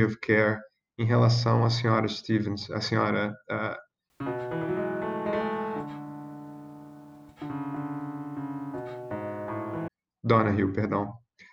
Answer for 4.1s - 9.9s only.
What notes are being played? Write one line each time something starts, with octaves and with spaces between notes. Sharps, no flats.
C#3
B2
E3
E3
F#3
G#3
A3
G#3
A3
G#3
D3
D3
C#3
D3
C#3
B2
G#2
A2
E3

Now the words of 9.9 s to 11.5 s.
Donahue, perdão.